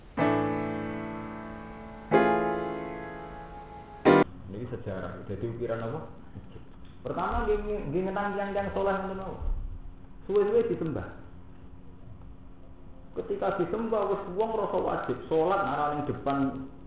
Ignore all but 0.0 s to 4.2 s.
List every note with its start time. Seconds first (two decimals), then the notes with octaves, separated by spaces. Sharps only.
0.17 A2 E3 A3 D4
2.11 E3 A3 C#4 F4 G#4
4.05 D#3 G3 B3 D4 F4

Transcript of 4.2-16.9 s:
Ini sejarah. Jadi ukiran apa? Masjid. Pertama dia ngenang yang yang soleh itu Suwe-suwe disembah. Ketika disembah wis wong rasa wajib sholat nara ning depan